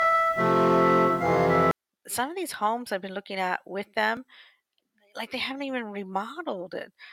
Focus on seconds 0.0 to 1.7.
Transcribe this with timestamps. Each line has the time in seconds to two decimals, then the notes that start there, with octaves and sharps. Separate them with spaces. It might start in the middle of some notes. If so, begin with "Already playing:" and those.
Already playing: E5
0.37 C3 F3 A3 E5
1.20 F2 C3 E3 F5
1.49 E5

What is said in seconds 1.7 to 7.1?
some of these homes I've been looking at with them, like they haven't even remodeled it.